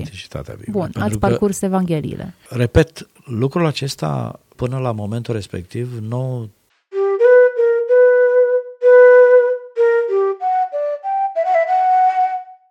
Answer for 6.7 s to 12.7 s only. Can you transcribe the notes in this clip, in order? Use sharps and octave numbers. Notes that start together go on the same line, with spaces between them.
G4
A#4
B4
A#4
B4
B4
A#4
G4
F#5
D5
G5
E5
F#5
E5
F#5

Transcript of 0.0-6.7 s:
autenticitatea Bibliei. Bun, Pentru ați că- parcurs Evangheliile. Repet, lucrul acesta, până la momentul respectiv, nu